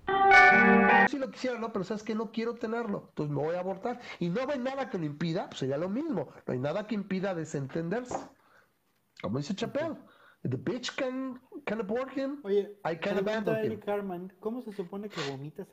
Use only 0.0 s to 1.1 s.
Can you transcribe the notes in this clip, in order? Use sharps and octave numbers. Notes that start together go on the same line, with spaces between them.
G4
D5 F#5
G3 A#3 G#5
B4 G5 G#5 A#5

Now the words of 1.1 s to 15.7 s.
sí lo quisiera, no, pero sabes que no quiero tenerlo, entonces me voy a abortar. Y no hay nada que lo impida, pues sería lo mismo. No hay nada que impida desentenderse. Como dice Chappelle, the bitch can, can abort him, Oye, I can abandon him. Carman, ¿cómo se supone que vomitas